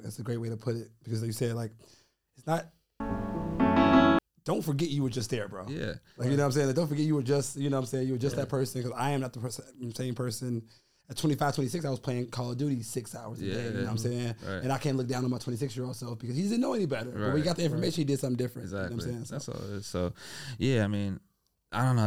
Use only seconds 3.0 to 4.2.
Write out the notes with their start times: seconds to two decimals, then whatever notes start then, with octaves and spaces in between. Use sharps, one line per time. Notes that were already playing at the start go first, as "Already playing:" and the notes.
Already playing: A3 C#4
3.09 G2
3.34 E3
3.60 F#2 A3 C#4
3.76 C#4 E4
3.85 E3
3.93 C#4 E4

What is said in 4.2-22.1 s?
Don't forget you were just there, bro. Yeah. Like you know what I'm saying. Like, don't forget you were just you know what I'm saying you were just that person because I am not the person, same person. At 25, 26, I was playing Call of Duty six hours a day. You know what I'm saying? Right. And I can't look down on my 26 year old self because he didn't know any better. But when he got the information, he did something different. Exactly. You know what I'm saying? That's So, all it is. So, yeah, I mean, I don't know.